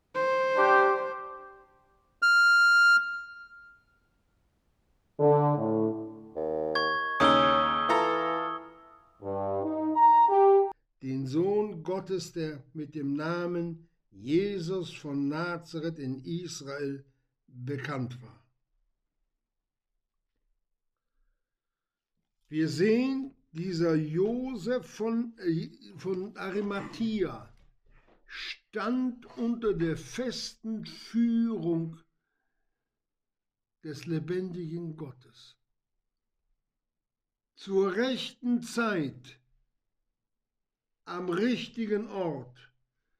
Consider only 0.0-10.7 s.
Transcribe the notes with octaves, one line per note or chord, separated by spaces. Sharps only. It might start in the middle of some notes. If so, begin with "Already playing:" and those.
C5
D4 G4
F6
D3
A2
D#2
C#6 G#6
D#2 C#3 C#4 D#4 D#6 E6 G7
E3 F4 A4 A#5
G2
D#4
A#5
G4